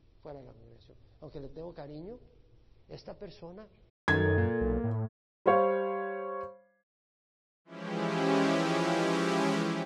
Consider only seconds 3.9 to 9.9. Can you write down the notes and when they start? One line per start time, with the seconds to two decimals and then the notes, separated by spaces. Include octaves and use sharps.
4.08 F#2 D#3 A4 G#6
4.38 A#2
4.61 B1
4.84 A2
5.46 G3 C5 C#5 F5
7.65 E3 F3 G#3 C#4 E4 G4